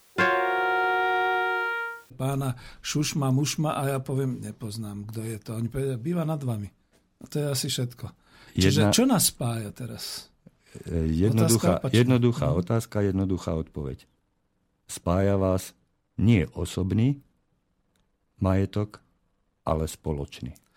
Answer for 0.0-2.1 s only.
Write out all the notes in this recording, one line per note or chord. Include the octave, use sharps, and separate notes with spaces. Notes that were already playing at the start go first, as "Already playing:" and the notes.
F4 F#4 A#4 C5 C#5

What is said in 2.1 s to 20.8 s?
pána Šušma, Mušma a ja poviem, nepoznám, kto je to. Oni povedia, býva nad vami. A to je asi všetko. Jedna... Čiže čo nás spája teraz? Jednoduchá otázka, jednoduchá mhm. otázka, jednoduchá odpoveď. Spája vás nie osobný, majetok, ale spoločný.